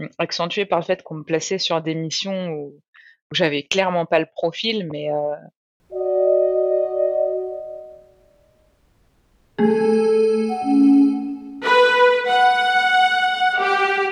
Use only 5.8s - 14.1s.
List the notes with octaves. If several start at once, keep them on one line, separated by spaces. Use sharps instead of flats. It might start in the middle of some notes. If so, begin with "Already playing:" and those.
F#4 D5 D#5
A3 G#4 A4
F#5
C#4
B4
F#5
G4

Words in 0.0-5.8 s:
accentué par le fait qu'on me plaçait sur des missions où, où j'avais clairement pas le profil, mais euh,